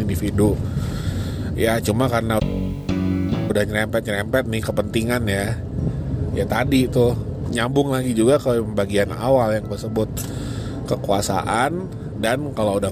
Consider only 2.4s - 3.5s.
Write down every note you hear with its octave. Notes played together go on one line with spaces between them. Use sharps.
F#1
F#2 E3
A2 E3 F#3